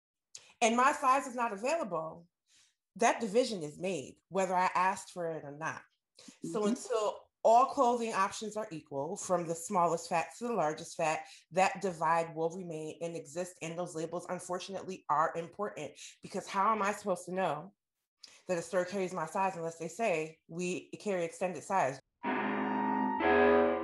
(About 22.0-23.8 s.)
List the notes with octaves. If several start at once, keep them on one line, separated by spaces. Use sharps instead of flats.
C3 G#3 F#4 A5 A#5
E2 E4 C5 C#5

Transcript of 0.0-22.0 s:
and my size is not available, that division is made, whether I asked for it or not. Mm-hmm. So until all clothing options are equal, from the smallest fat to the largest fat, that divide will remain and exist. And those labels, unfortunately, are important because how am I supposed to know that a store carries my size unless they say we carry extended size?